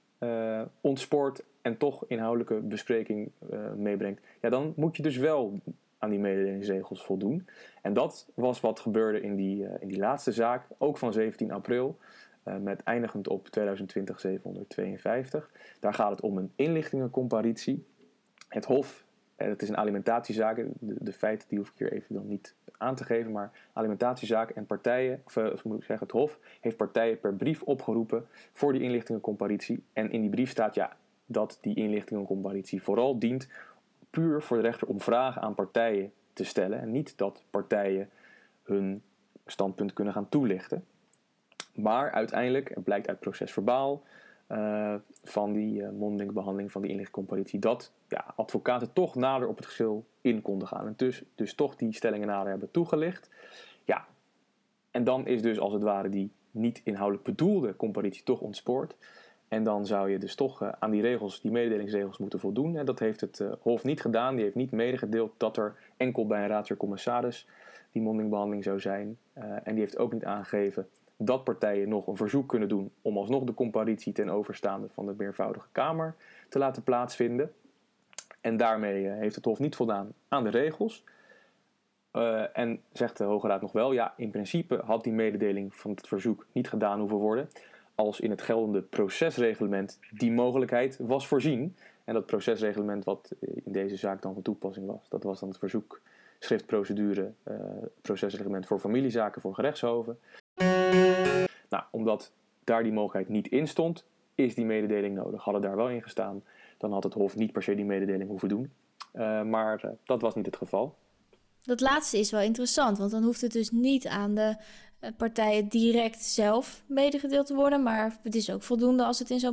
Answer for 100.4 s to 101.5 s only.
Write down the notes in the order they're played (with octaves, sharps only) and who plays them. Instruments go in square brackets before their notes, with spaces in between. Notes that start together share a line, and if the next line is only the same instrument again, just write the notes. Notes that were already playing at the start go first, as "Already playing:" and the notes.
[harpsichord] F#3 [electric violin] F#4
[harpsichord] F#3
C#3